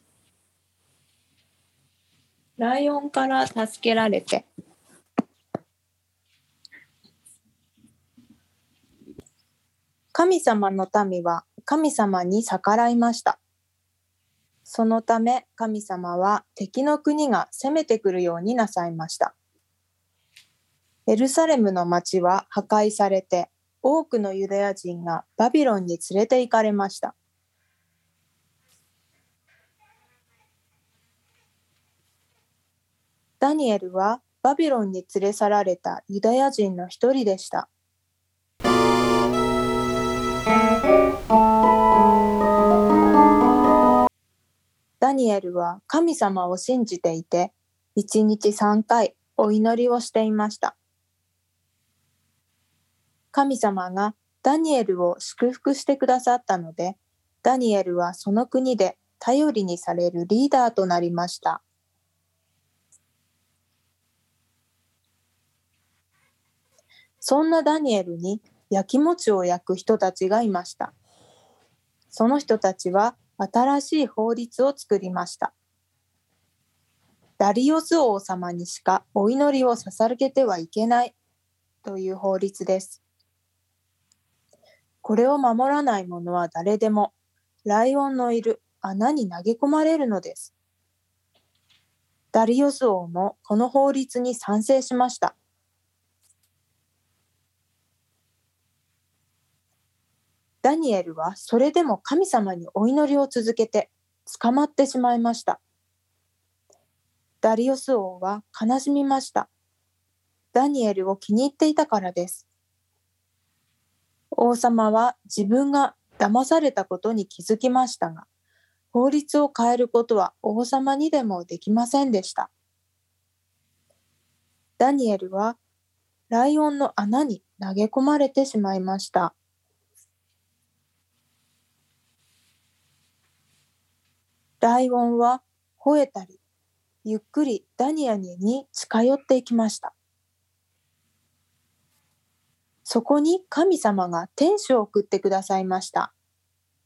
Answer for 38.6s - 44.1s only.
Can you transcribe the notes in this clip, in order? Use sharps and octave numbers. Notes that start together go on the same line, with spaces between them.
B2 F4 A4 D5 G#5 A#5
E5
A3 A#3 E6
C#4 F#4 G4 D5 D#5
A3
B4
G#3
D#5
G#3
F5
D#4
G#5
D4
B3
D#5
B3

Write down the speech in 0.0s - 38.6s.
ライオンから助けられて。神様の民は神様に逆らいました。そのため神様は敵の国が攻めてくるようになさいました。エルサレムの町は破壊されて多くのユダヤ人がバビロンに連れて行かれました。ダニエルはバビロンに連れ去られたユダヤ人の一人でした。